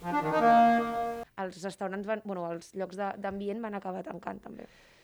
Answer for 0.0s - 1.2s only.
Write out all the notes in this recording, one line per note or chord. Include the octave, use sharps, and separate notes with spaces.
F3
D4
D#3
D#4
A#3